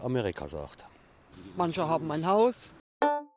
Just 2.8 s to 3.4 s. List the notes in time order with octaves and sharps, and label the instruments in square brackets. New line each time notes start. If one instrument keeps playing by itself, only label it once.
[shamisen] D4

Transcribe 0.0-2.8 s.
Amerika sagt. Manche haben ein Haus.